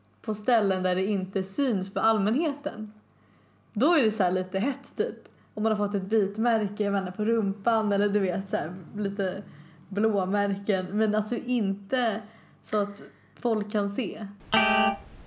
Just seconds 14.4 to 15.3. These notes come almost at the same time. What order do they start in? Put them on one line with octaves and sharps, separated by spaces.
A3 G4 G#3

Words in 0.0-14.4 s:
på ställen där det inte syns för allmänheten. Då är det så här lite hett typ. Om man har fått ett bitmärke, jag på rumpan eller du vet så här, lite blåmärken. Men alltså inte så att folk kan se.